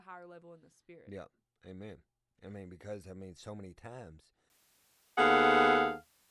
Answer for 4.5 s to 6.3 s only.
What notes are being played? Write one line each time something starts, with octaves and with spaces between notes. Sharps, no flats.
D#2 B3 G#4 A4 F5 F#5